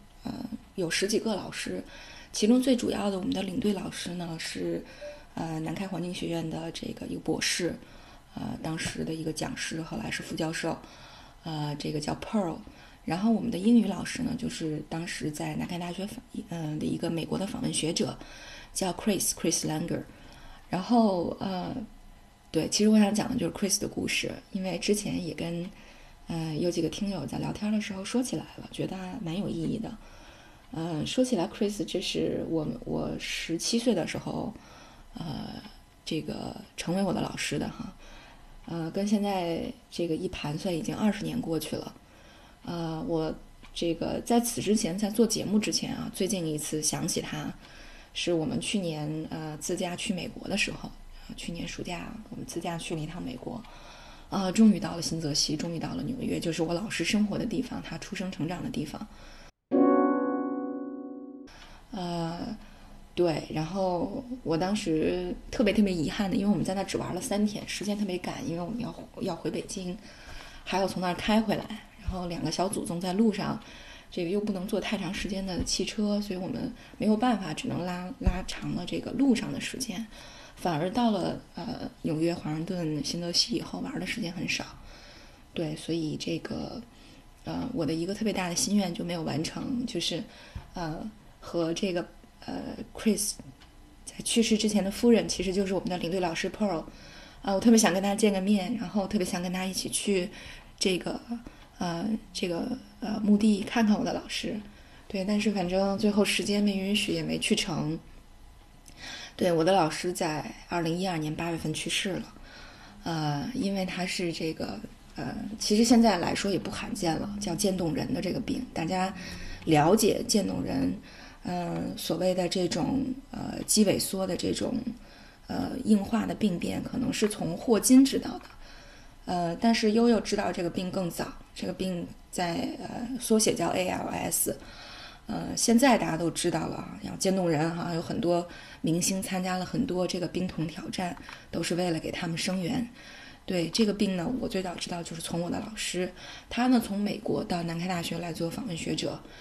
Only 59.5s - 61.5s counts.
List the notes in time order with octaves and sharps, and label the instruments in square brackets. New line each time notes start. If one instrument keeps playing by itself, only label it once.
[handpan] B3 C#4 D4 F4 F#4 C#5